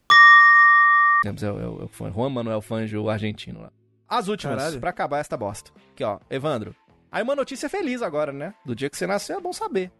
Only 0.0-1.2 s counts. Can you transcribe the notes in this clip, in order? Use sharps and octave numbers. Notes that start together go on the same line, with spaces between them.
D6 A#6